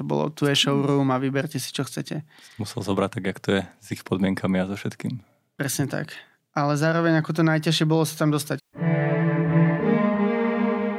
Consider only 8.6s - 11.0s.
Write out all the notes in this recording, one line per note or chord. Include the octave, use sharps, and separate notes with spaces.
D3 E3
D3 E3
G#3 A#3
G#3 A#3